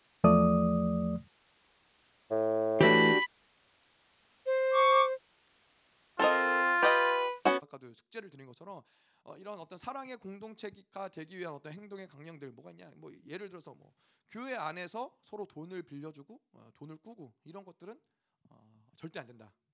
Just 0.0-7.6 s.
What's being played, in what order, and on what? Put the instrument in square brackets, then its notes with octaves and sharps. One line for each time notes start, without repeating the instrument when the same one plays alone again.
[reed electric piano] E2 F3 A3 D5 D#6
[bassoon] A2
[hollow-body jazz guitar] E3 A3 [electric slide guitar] D4 F#4 G4 [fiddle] B5
[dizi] C5
[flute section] C#6 D6
[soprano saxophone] C4 [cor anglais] F4 [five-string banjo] A4 A#4 D#5
[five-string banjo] G4 D#5 G5 [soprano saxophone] B4
[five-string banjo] B3 C#4 F#4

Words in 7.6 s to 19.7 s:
아까도 숙제를 드린 것처럼 어, 이런 어떤 사랑의 공동체가 되기 위한 어떤 행동의 강령들 뭐가 있냐? 뭐 예를 들어서 뭐 교회 안에서 서로 돈을 빌려주고 어, 돈을 꾸고 이런 것들은 어, 절대 안 된다.